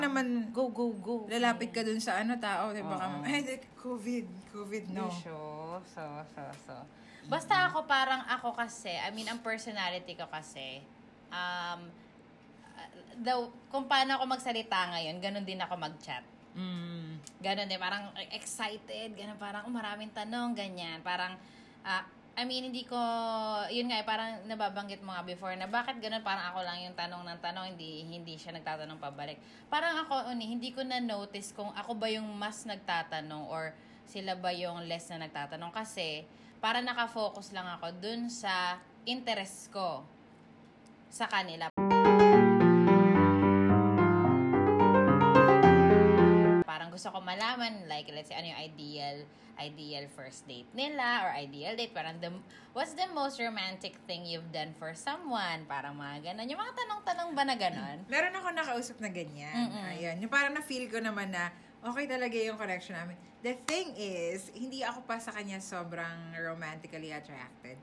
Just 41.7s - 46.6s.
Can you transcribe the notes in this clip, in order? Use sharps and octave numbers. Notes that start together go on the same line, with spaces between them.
G3
A#4
G3 G#4
G#4
A#2 G4
F3
G3
G2
G3
G#2
F3 F4
C3
G2 G4
G#4
G3 A#4
C5
C#3
A#4
C#3 C5
G4
F2 G4
G#3
F3
F3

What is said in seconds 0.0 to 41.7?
ka naman Go, go, go. lalapit ka dun sa ano tao, di ba? Oo. Ay, like, COVID, COVID, no. So, so, so, so. Basta ako parang ako kasi, I mean, ang personality ko kasi, um, uh, the, kung paano ako magsalita ngayon, ganun din ako mag-chat. Mm. Ganon din, parang excited, ganon, parang oh, maraming tanong, ganyan. Parang, ah, I mean, hindi ko, yun nga, eh, parang nababanggit mo nga before na bakit ganon, parang ako lang yung tanong ng tanong, hindi, hindi siya nagtatanong pabalik. Parang ako, uni, hindi ko na-notice kung ako ba yung mas nagtatanong or sila ba yung less na nagtatanong kasi para nakafocus lang ako dun sa interest ko sa kanila.